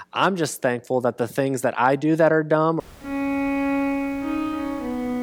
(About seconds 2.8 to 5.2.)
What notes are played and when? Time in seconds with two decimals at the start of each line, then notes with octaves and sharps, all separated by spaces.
3.03 C#4
4.22 D#4
4.52 C#4
4.83 B3